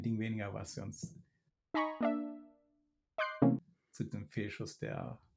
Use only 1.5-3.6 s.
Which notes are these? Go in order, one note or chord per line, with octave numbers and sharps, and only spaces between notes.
D#4 D#5 G#5 A#5 B5 C#6
A#3 D4 E5
D#5 C6 D6 F#6 G6 C7
C3 E3 A3 A#3 C4 C#4